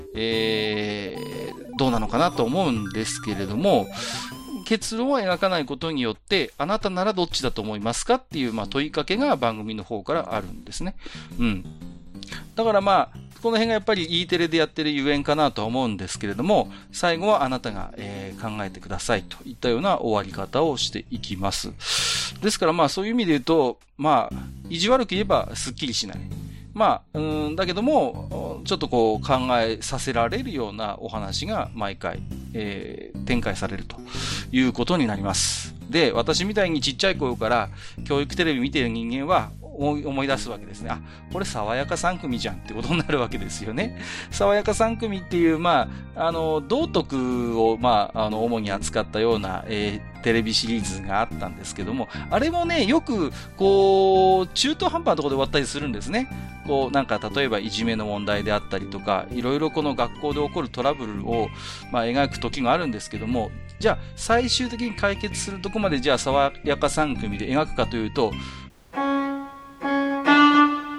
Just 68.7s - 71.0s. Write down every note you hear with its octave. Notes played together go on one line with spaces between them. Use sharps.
C#4
C#4
D4